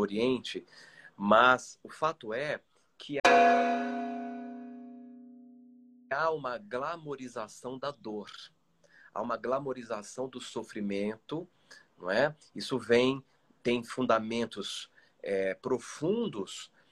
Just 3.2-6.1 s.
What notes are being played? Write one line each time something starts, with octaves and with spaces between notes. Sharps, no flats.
C#3 B3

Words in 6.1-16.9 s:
há uma glamorização da dor há uma glamorização do sofrimento, não é? Isso vem, tem fundamentos é, profundos